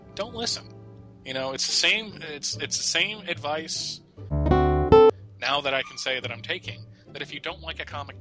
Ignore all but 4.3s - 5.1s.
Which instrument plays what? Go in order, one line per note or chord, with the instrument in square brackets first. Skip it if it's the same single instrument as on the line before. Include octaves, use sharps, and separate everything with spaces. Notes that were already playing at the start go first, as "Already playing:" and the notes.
Already playing: [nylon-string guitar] D2
D#4
C4 F#4
C4 A4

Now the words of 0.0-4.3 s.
don't listen. You know, it's the same it's it's the same advice